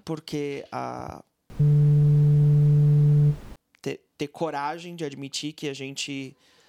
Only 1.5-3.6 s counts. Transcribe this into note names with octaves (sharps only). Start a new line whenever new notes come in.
D3